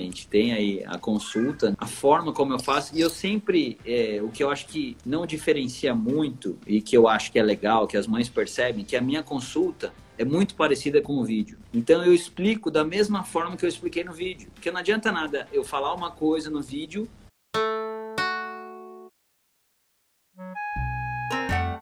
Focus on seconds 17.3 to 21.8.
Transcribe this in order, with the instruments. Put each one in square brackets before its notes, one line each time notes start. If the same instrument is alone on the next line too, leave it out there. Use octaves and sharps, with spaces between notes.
[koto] A3
F#4
[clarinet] F#3
G#5
[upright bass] B1
[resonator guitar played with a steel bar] C4 A#4
[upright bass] F2 F4 [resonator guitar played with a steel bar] G3 A3 F#5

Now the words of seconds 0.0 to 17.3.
A gente tem aí a consulta, a forma como eu faço, e eu sempre, é, o que eu acho que não diferencia muito e que eu acho que é legal, que as mães percebem, que a minha consulta é muito parecida com o vídeo. Então eu explico da mesma forma que eu expliquei no vídeo. Porque não adianta nada eu falar uma coisa no vídeo,